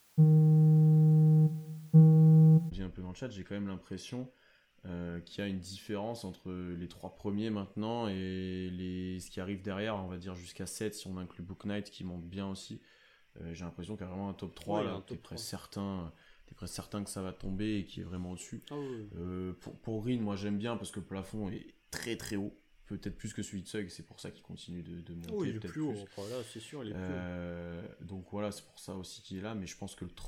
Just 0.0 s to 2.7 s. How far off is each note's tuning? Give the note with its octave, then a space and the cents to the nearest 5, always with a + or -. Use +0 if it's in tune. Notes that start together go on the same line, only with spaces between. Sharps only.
D#3 +0
D#3 +30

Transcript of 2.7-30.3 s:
dit un peu dans le chat, j'ai quand même l'impression euh, qu'il y a une différence entre les trois premiers maintenant et les, ce qui arrive derrière, on va dire jusqu'à 7 si on inclut Book Knight qui monte bien aussi. j'ai l'impression qu'il y a vraiment un top 3 là, t'es presque certain t'es presque certain que ça va tomber et qui est vraiment au-dessus. Ah euh, pour, pour Green, moi j'aime bien parce que le plafond est très très haut, peut-être plus que celui de Sug, c'est pour ça qu'il continue de, de monter. Oh, il est plus haut, c'est sûr, il est plus haut. Euh, donc voilà, c'est pour ça aussi qu'il est là, mais je pense que le